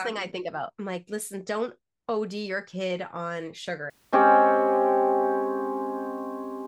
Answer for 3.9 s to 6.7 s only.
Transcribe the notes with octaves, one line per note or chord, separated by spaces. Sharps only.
G#3 C4 C#4 G4